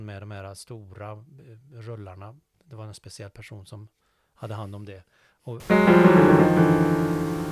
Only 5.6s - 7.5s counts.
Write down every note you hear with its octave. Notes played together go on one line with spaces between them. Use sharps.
F#3 G#3
F3 G3
E3 F#3
D3 E3
D#3 F3
D#3 F3
D3 E3